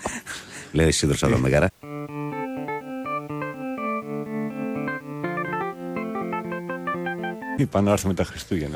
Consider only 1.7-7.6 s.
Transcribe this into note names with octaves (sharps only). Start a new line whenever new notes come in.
D3
D3
C4 A4
D3
A4
C4
D3 D5
D3
C5
C4
A3 D5
D3
A3
C4
D3
C5
D3
F3 F4
D5
C5
F3 A4
G4
C4
A3 C5
G4
F3
A4
F3
C5
C4 C5
D5
F3
G5
A3
G5
C4 A5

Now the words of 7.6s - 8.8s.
Είπα να έρθουμε τα Χριστούγεννα.